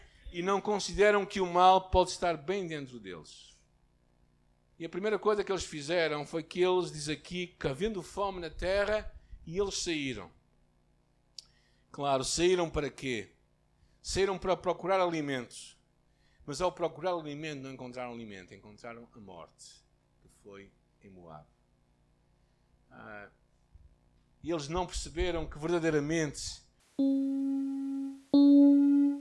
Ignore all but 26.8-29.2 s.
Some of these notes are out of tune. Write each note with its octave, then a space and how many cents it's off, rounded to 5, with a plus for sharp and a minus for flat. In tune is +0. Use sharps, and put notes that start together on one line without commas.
C#4 -30
C#4 +35